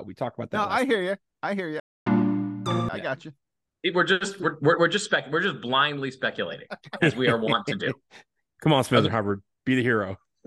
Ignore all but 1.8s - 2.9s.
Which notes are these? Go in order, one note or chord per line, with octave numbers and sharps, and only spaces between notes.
A#2 G3 A#3 D4
A#2 F3 A#3 D6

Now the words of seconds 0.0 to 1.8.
We talked about that. no, I hear you. I hear you.